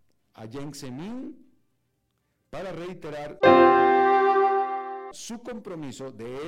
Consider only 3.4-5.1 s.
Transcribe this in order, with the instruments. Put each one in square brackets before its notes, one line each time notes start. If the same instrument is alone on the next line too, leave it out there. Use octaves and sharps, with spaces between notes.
[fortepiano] C4 F4 C5 [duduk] G4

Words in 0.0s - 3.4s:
a Jiang Zemin para reiterar